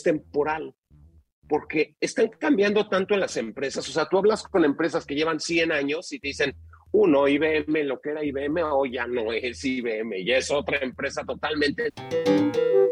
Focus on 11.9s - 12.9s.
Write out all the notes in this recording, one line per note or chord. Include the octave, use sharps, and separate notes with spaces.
C3
E3
D#3 G3 C#4 D4
A#2
E3 A#4
G4